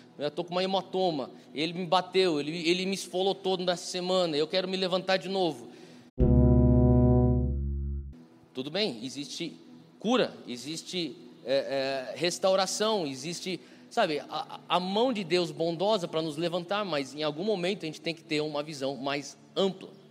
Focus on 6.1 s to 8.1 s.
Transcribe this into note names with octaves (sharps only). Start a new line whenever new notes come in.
C#2 B2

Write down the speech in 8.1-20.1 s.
Tudo bem, existe cura, existe é, é, restauração, existe, sabe, a, a mão de Deus bondosa para nos levantar, mas em algum momento a gente tem que ter uma visão mais ampla.